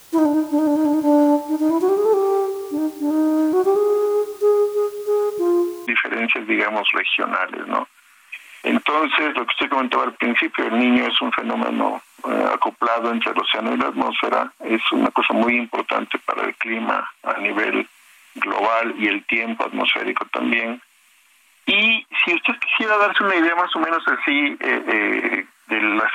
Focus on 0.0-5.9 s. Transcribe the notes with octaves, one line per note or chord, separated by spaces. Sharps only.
E4
D#4
D4
D#4
D4
D#4
D4
D#4
D4
D#4
D4
D#4
D#4
E4
F#4
G4
G#4
A4
G4
D4
D#4
D4
D#4
F#4
G4
G#4
G#4
G#4
G#4
F4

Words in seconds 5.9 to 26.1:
diferencias, digamos, regionales, ¿no? Entonces, lo que usted comentaba al principio, el niño es un fenómeno eh, acoplado entre el océano y la atmósfera, es una cosa muy importante para el clima a nivel global y el tiempo atmosférico también. Y si usted quisiera darse una idea más o menos así eh, eh, de la